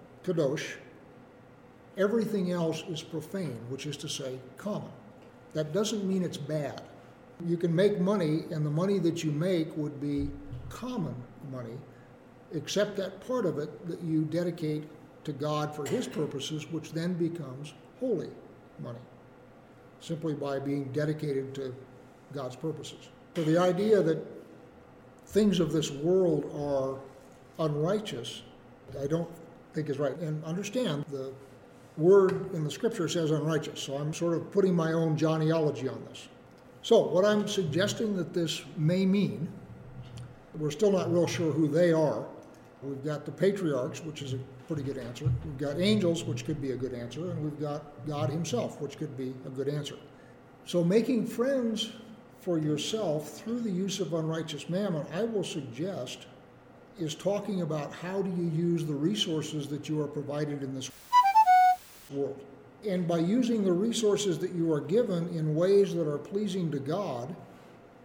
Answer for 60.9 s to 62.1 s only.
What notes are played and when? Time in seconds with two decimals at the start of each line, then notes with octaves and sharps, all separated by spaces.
61.11 B5
61.23 G5
61.34 A5
61.45 F#5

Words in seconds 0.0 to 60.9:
kadosh. Everything else is profane, which is to say common. That doesn't mean it's bad. You can make money, and the money that you make would be common money, except that part of it that you dedicate to God for His purposes, which then becomes holy money, simply by being dedicated to God's purposes. So the idea that things of this world are unrighteous, I don't think is right. And understand the word in the scripture says unrighteous, so I'm sort of putting my own Johnnyology on this. So, what I'm suggesting that this may mean, we're still not real sure who they are. We've got the patriarchs, which is a pretty good answer. We've got angels, which could be a good answer. And we've got God Himself, which could be a good answer. So, making friends for yourself through the use of unrighteous mammon, I will suggest, is talking about how do you use the resources that you are provided in this